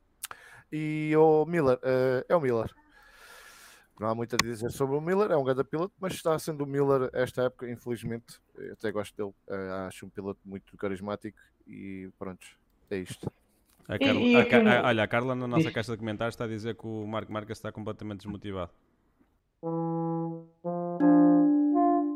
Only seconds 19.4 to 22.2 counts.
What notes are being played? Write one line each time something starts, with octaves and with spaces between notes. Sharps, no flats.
E3
F3
F3 D4
F4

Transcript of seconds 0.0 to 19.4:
E o Miller, eh, é o Miller. Não há muito a dizer sobre o Miller, é um grande piloto, mas está sendo o Miller esta época, infelizmente. Eu até gosto dele, eh, acho um piloto muito carismático e pronto, é isto. A E- Carla- e a no- a- olha, a Carla na nossa caixa de comentários está a dizer que o Marco Marques está completamente desmotivado.